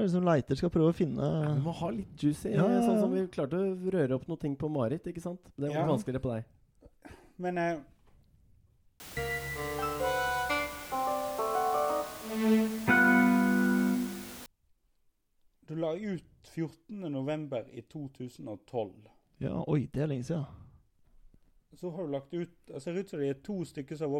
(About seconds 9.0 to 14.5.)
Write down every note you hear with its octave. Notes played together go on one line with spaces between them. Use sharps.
C#2 A#3 B6
D3
G5 E6
B4 C5 F#5
D4 C7
C4
D5
A3
F#5
D5
D#4
A3
G3 B3 F4 F#5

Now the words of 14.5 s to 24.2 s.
du la ut 14.11. i 2012. Ja, oi, det er lenge siden. Så har du lagt ut Det ser ut som det er to stykker som har